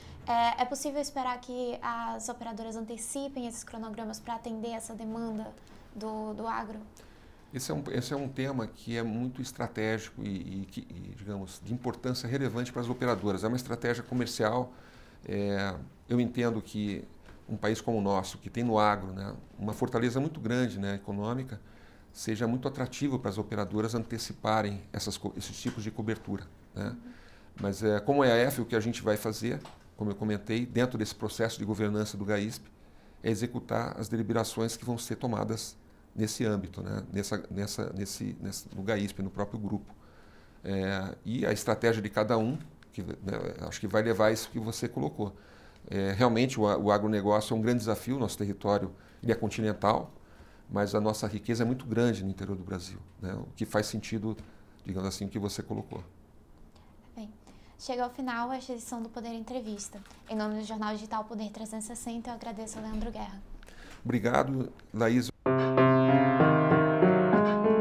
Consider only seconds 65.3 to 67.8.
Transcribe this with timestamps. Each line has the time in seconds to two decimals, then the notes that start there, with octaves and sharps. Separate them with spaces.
65.46 C3
65.77 C3
66.08 C#3
66.40 D#3
66.71 D#3
67.02 F#3
67.33 G#3
67.64 A3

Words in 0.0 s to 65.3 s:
É, é possível esperar que as operadoras antecipem esses cronogramas para atender essa demanda do, do agro? Esse é, um, esse é um tema que é muito estratégico e, e, e digamos, de importância relevante para as operadoras. É uma estratégia comercial. É, eu entendo que um país como o nosso, que tem no agro né, uma fortaleza muito grande né, econômica, seja muito atrativo para as operadoras anteciparem essas, esses tipos de cobertura. Né? Mas é, como é a EF, o que a gente vai fazer, como eu comentei, dentro desse processo de governança do GAISP, é executar as deliberações que vão ser tomadas nesse âmbito, né? nessa, nessa, nesse, nesse, no GAISP, no próprio grupo. É, e a estratégia de cada um, que né, acho que vai levar isso que você colocou. É, realmente o, o agronegócio é um grande desafio, nosso território ele é continental, mas a nossa riqueza é muito grande no interior do Brasil, né? o que faz sentido, digamos assim, o que você colocou. Bem, chega ao final esta edição do Poder Entrevista. Em nome do Jornal Digital Poder 360, eu agradeço ao Leandro Guerra. Obrigado, Laís.